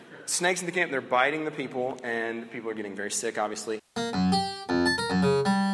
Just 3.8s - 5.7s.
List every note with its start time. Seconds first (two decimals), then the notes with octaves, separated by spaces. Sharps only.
3.96 A#3
4.13 F#2
4.32 G4
4.69 F2
4.86 A5
4.98 A#4
5.10 F#2
5.23 C#3
5.45 G3